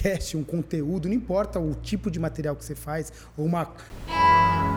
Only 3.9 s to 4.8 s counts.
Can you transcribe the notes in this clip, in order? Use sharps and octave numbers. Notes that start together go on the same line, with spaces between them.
F#2 E3 G#3 C#4 E4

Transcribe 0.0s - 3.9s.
um conteúdo, não importa o tipo de material que você faz, ou uma,